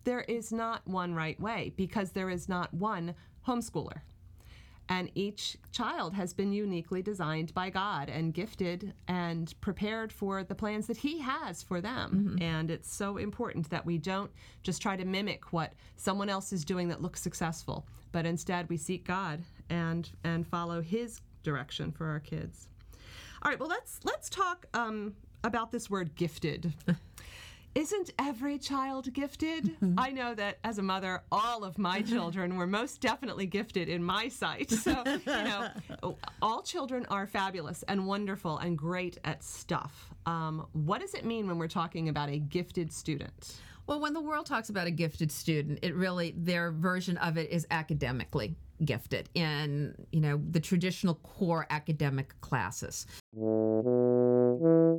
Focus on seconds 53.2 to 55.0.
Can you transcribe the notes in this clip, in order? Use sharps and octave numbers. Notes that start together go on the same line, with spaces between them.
A2
B2
E3